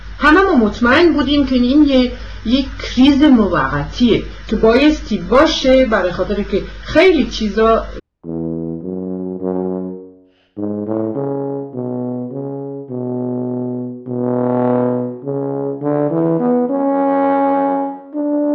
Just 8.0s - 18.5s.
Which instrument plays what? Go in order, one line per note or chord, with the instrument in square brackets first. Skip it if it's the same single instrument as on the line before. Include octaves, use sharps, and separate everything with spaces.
[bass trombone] E2
F#2
F#2
G#2
A2
C#3
B2
C#3
B2
B2
C#3
D3
E3
B3
C#4
D4